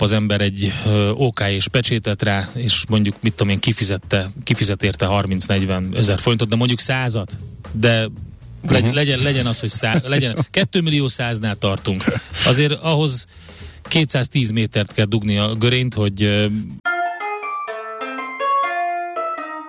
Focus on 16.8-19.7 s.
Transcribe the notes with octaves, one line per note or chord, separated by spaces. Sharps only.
F4
A5
G#4
D6
A3
C4
C6
C#5
F4
E5
D#4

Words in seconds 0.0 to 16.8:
az ember egy OK és pecsétet rá, és mondjuk, mit tudom én, kifizette, kifizet érte 30-40 ezer forintot, de mondjuk százat, de legyen, uh-huh. legyen, legyen az, hogy szá, legyen, 2 millió száznál tartunk. Azért ahhoz 210 métert kell dugni a görényt, hogy,